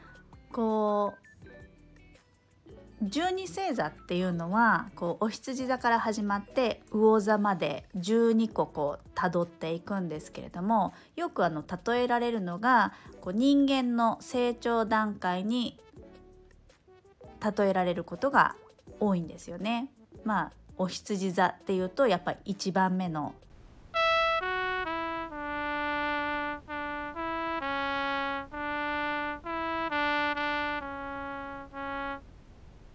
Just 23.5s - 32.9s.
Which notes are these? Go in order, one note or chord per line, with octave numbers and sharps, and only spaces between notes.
E5
F#4
E4
D4
D4
E4
C#4
D4
E4
D4
D4
C#4
C#4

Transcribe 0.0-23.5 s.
こう 十二星座っていうのはこうお羊座から始まって魚座まで12個こう辿っていくんですけれどもよくあの例えられるのがこう人間の成長段階に 例えられることが多いんですよね。まあお羊座っていうとやっぱり1番目の